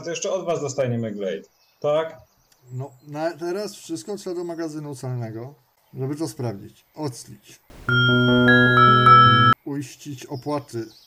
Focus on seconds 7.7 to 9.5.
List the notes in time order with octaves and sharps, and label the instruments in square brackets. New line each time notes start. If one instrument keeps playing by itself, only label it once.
[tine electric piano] B2 [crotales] F6
[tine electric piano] B2
B2
[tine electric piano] B3 [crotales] G#6
[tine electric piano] B2
[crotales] E6
[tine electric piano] G#3
[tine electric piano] B3 [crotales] E6
[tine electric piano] A2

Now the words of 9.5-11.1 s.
uiścić opłaty